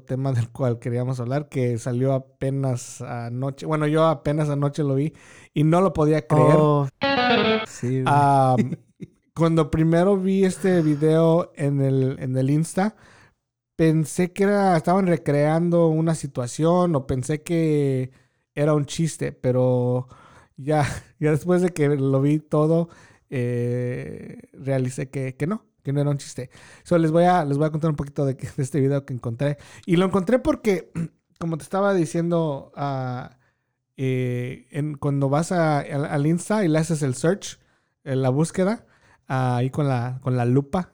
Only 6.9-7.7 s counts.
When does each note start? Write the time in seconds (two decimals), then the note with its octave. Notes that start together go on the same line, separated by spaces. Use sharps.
7.03 C#4
7.17 B3
7.30 A#3
7.37 G#3
7.44 A3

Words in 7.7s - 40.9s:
sí. cuando primero vi este video en el, en el Insta, pensé que era, estaban recreando una situación o pensé que era un chiste, pero ya, ya después de que lo vi todo, eh, realicé que, que no, que no era un chiste. So, les, voy a, les voy a contar un poquito de, que- de este video que encontré. Y lo encontré porque, como te estaba diciendo, ah, eh, en, cuando vas a- al, al Insta y le haces el search, la búsqueda, ah, ahí con la, con la lupa,